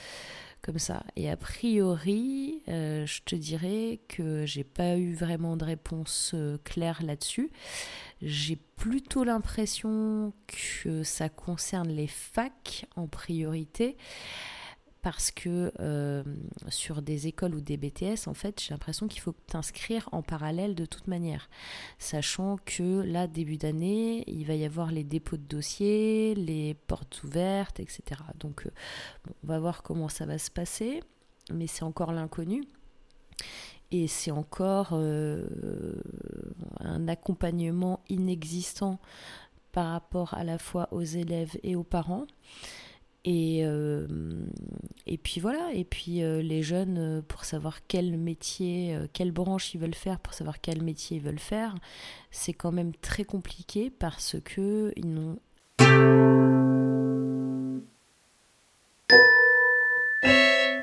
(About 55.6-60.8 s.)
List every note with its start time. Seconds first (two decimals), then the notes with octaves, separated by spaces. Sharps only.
55.79 C3 A3 G4
59.10 A#4 B4 A6
60.23 C4 C#5 E5 E7 F7